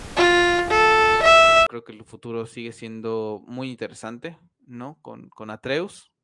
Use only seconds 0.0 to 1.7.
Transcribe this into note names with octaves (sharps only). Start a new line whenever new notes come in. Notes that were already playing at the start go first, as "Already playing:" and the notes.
F4
A4
E5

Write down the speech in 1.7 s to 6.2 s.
Creo que el futuro sigue siendo muy interesante, ¿no? Con, con Atreus.